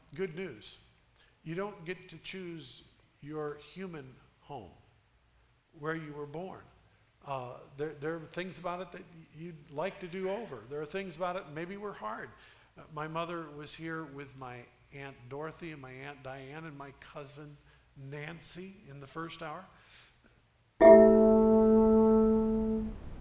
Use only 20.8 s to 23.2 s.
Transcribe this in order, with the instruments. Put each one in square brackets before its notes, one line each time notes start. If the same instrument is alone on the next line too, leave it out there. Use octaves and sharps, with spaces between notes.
[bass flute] A3 [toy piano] E4 G4 E5